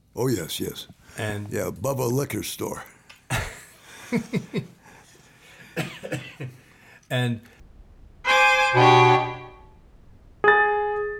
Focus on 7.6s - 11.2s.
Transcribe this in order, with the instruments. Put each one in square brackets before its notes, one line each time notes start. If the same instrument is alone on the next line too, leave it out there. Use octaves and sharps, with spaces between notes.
[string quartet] C5 G#5 D6
[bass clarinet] B2 [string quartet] D4 G4 C#5
[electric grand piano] G#4 A6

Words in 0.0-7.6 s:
Oh, yes, yes. And yeah, above a Liquor Store. and